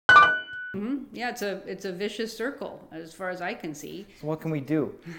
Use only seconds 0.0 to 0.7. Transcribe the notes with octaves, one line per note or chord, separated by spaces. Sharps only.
F#6
D6
F#6